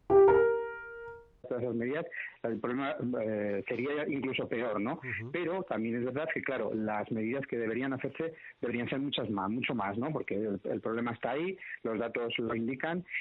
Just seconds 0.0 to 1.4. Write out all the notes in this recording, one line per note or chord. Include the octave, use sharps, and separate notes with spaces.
G4
A#4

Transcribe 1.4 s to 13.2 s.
todas esas medidas el problema eh, sería incluso peor no pero también es verdad que claro las medidas que deberían hacerse deberían ser muchas más mucho más no porque el, el problema está ahí los datos lo indican